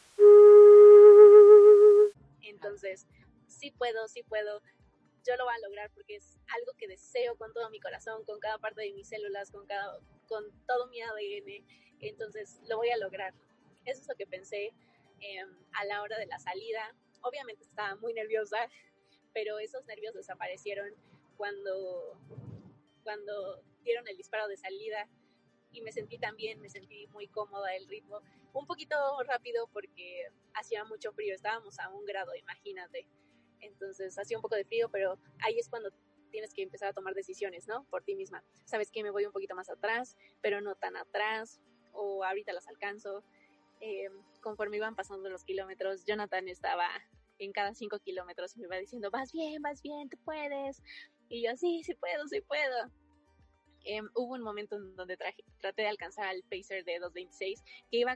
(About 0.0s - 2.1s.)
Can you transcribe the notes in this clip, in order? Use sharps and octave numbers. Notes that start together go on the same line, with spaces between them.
G#4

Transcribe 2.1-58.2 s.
Entonces, sí puedo, sí puedo, yo lo voy a lograr porque es algo que deseo con todo mi corazón, con cada parte de mis células, con, cada, con todo mi ADN. Entonces, lo voy a lograr. Eso es lo que pensé em, a la hora de la salida. Obviamente estaba muy nerviosa, pero esos nervios desaparecieron cuando, cuando dieron el disparo de salida y me sentí también, me sentí muy cómoda el ritmo, un poquito rápido porque hacía mucho frío, estábamos a un grado, imagínate. Entonces hacía un poco de frío, pero ahí es cuando tienes que empezar a tomar decisiones, ¿no? Por ti misma. Sabes que me voy un poquito más atrás, pero no tan atrás, o ahorita las alcanzo. Eh, conforme iban pasando los kilómetros, Jonathan estaba en cada cinco kilómetros y me iba diciendo, vas bien, vas bien, tú puedes. Y yo, sí, sí puedo, sí puedo. Em, hubo un momento en donde traté de alcanzar al pacer de 226, que iba